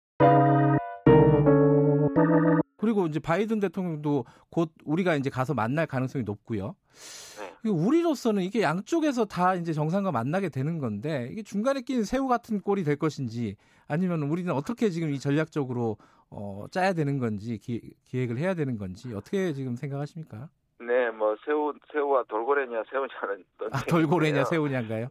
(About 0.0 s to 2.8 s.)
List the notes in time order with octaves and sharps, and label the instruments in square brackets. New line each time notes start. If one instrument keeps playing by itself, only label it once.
[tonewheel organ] C#3 D#4 [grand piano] B4 D5 F5
[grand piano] C2 D#3 A#4 [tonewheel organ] D3
[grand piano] C#4 A4
[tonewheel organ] E3 D4 D#4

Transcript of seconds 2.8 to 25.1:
그리고 이제 바이든 대통령도 곧 우리가 이제 가서 만날 가능성이 높고요. 네. 우리로서는 이게 양쪽에서 다 이제 정상과 만나게 되는 건데 이게 중간에 낀 새우 같은 꼴이 될 것인지 아니면 우리는 어떻게 지금 이 전략적으로 어 짜야 되는 건지 기, 기획을 해야 되는 건지 어떻게 지금 생각하십니까? 네, 뭐 새우 새우와 돌고래냐 새우냐는 아 돌고래냐 새우냐인가요?